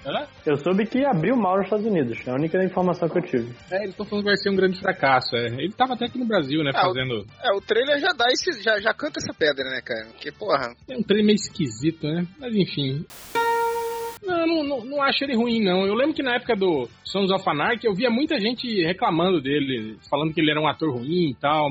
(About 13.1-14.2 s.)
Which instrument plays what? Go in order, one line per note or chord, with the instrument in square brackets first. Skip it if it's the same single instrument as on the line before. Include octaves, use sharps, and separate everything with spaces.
[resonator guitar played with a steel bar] A#4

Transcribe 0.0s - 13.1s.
Hã? Eu soube que abriu mal nos Estados Unidos. É a única informação que eu tive. É, eles estão falando que vai ser um grande fracasso. É. Ele tava até aqui no Brasil, né? O- Fazendo. É, o trailer já dá esse, já, já canta essa pedra, né, cara? Porque, porra, É um trailer meio esquisito, né? Mas enfim.